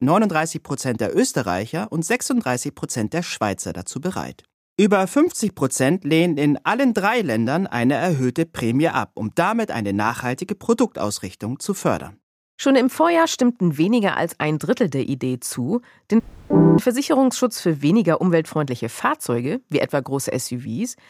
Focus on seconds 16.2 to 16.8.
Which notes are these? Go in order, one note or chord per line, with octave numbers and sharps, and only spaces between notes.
E3 G3 D4